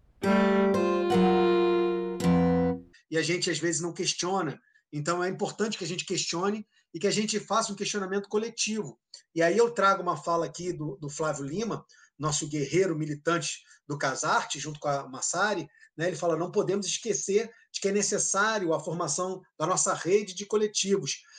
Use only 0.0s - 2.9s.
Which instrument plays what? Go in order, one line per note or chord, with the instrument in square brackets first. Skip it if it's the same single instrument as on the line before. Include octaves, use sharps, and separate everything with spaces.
[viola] G3 A3 [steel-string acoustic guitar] G4
[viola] F4 [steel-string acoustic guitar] C5
[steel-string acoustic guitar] F#3 A#4 F#5
F2 B3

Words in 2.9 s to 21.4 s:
e a gente às vezes não questiona. Então é importante que a gente questione e que a gente faça um questionamento coletivo. E aí eu trago uma fala aqui do, do Flávio Lima, nosso guerreiro militante do Casarte, junto com a Massari, né, ele fala: não podemos esquecer de que é necessário a formação da nossa rede de coletivos